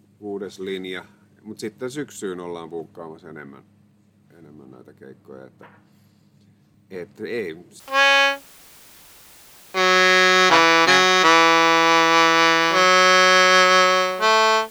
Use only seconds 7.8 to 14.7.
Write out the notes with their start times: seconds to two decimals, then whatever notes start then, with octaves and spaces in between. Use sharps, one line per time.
7.90 C#4
9.76 F#3
10.50 C#3 E3
10.87 C#3 F#3
11.24 E3
12.73 F#3
14.21 A3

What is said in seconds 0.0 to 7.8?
Kuudes linja. Mutta sitten syksyyn ollaan buukkaamassa enemmän, enemmän näitä keikkoja. Että, että ei,